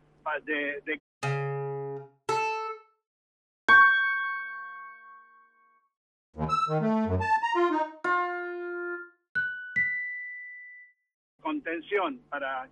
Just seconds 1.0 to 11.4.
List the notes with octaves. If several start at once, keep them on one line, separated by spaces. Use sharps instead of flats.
C#3
A4
C#6 G6
D#2
E6
D#3
A3
F#2
A5
A#5
F4
D#4
F4
F#6
B6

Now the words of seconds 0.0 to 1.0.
de,